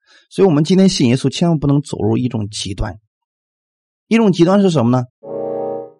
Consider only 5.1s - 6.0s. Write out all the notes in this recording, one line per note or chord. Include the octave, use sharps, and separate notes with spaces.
B2 D#3 A3 G4 G#4 C#5